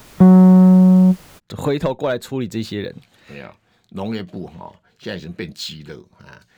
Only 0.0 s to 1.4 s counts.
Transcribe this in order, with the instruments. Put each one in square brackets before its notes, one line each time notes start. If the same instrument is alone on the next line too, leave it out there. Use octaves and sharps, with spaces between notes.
[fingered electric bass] F#3